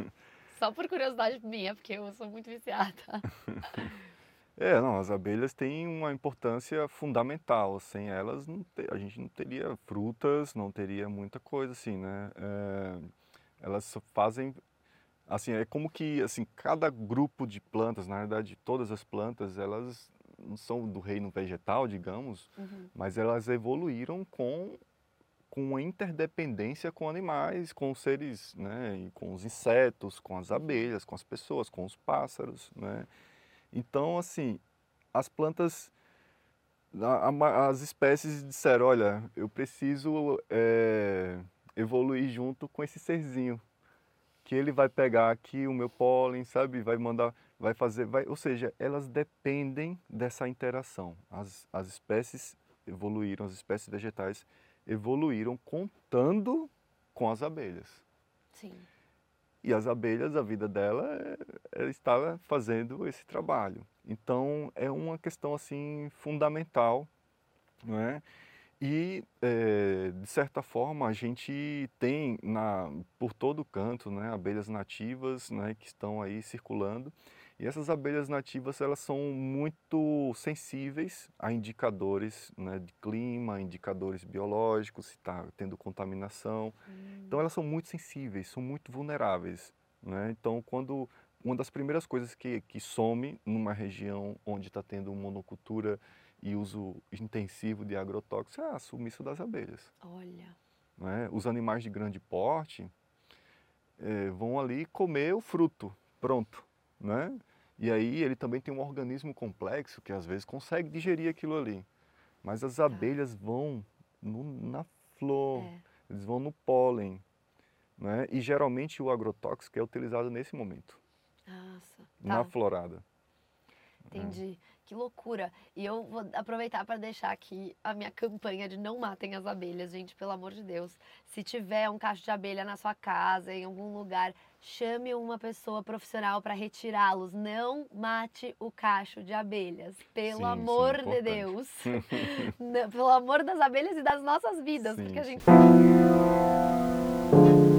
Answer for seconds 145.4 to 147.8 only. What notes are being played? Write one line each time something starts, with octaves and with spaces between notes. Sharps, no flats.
F3 B3 E4
D3 F3 G#3